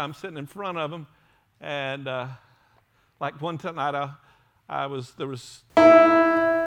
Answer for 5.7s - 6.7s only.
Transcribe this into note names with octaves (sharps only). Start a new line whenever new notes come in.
E4